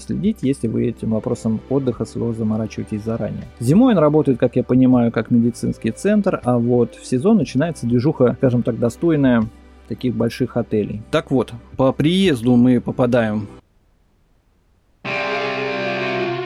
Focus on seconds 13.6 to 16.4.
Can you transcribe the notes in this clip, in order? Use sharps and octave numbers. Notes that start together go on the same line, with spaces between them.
C3 G3 G#4 F5
F4 F#4